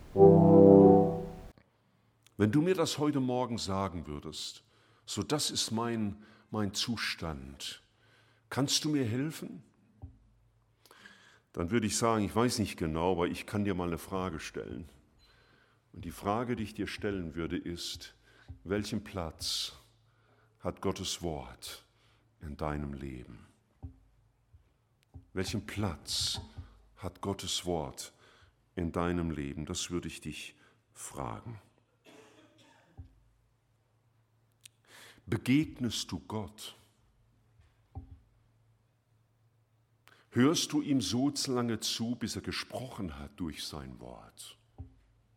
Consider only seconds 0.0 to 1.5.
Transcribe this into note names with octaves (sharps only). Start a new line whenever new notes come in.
G2 E3 G4
E4
F#4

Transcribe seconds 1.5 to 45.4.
Wenn du mir das heute Morgen sagen würdest, so das ist mein, mein Zustand, kannst du mir helfen? Dann würde ich sagen, ich weiß nicht genau, aber ich kann dir mal eine Frage stellen. Und die Frage, die ich dir stellen würde, ist, welchen Platz hat Gottes Wort in deinem Leben? Welchen Platz hat Gottes Wort in deinem Leben? Das würde ich dich fragen. Begegnest du Gott? Hörst du ihm so lange zu, bis er gesprochen hat durch sein Wort?